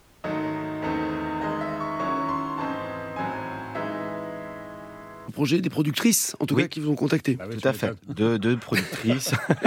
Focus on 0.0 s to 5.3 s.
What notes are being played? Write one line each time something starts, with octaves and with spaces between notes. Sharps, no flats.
G#2 D#3 F#3 A3 D#4 D#5
E2 D#3 A3 C4 D#4
D#3 G#3 D#4 D#5
E5
C#6
D#3 F#3 C#4 E4 C#6
C6
G#2 E3 C4 D#4 A5
A2 F#3 C4 G#5
E3 G#3 D#4 E5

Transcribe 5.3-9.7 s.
projet, des productrices, en tout Oui. cas, qui vous ont contacté. Bah ouais, Tout à fait. Deux, deux productrices,